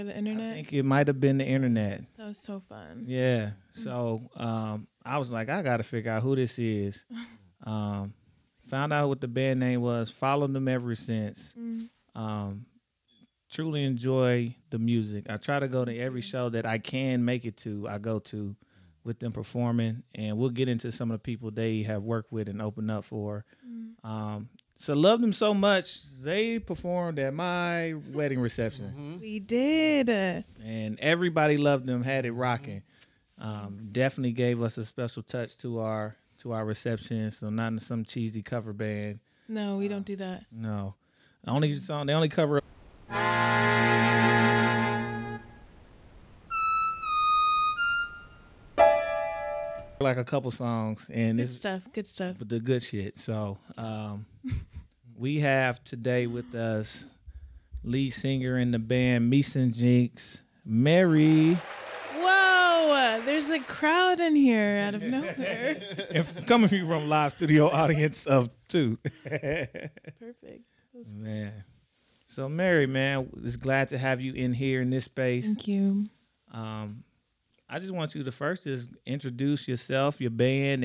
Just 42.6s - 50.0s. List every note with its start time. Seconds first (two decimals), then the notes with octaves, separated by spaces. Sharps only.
43.13 A#2 F3 G#3 G#4 A5
46.52 E6
47.04 D#6
47.77 F6
48.78 D5 E5 G#5